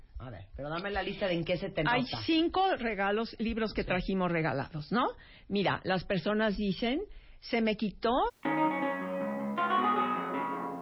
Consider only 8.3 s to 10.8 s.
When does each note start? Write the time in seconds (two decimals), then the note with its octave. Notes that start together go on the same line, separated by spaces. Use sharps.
8.45 D#3 C#4
8.57 D#4
8.63 F#2
8.71 C#4
8.82 F#2 C#4
9.01 F#2
9.21 C#2
9.40 C#2
9.58 C#2 F4
9.70 F#4
9.77 B2
9.84 G#4
9.96 F#3 G#4
10.15 F2
10.34 C#3
10.53 F2